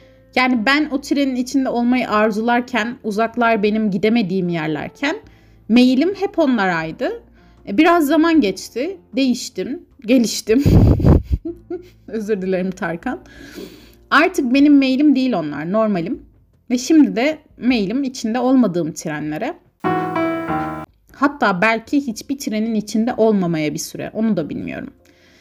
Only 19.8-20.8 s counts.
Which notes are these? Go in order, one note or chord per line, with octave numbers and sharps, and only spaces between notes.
G#2 E3 F#4
E4
D#2 D#3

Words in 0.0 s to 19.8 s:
Yani ben o trenin içinde olmayı arzularken, uzaklar benim gidemediğim yerlerken meyilim hep onlaraydı. E, biraz zaman geçti, değiştim, geliştim. Özür dilerim Tarkan. Artık benim mailim değil onlar, normalim. Ve şimdi de mailim içinde olmadığım trenlere.